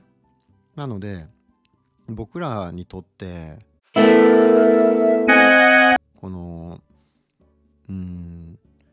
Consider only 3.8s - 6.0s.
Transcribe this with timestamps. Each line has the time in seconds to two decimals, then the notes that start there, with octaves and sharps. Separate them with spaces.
3.96 A3 B3 E4 A#4 E5
5.28 C4 D#5 F#5 G#5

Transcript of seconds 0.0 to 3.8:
なので僕らにとって